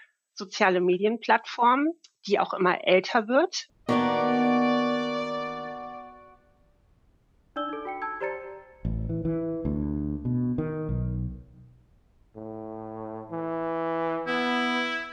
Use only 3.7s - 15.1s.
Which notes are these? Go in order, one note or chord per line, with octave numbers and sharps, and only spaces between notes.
D#3 A#3 B3 D4 F#4 D5
D4 D#4 D5 E6 G7
D#4 A4
F#4 G5 C#7
A5 E6 G#6
G4 C5 D5 A#5 A6 C#7
A1
E3
E3
D2
B2
D#3
B1
A2
E3
B3 E4